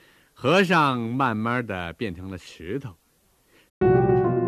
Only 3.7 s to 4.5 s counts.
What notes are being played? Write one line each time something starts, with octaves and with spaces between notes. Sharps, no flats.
C2 A#2 F3 F#4
G4
F#4
B2 F#3 F4